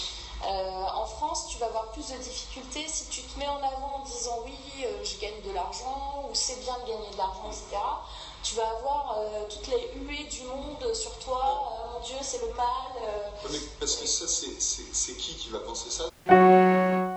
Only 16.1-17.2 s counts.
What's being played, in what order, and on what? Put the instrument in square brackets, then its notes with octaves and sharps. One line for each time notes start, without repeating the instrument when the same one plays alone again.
[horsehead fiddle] F#3 C#5 [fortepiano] F#4 F#5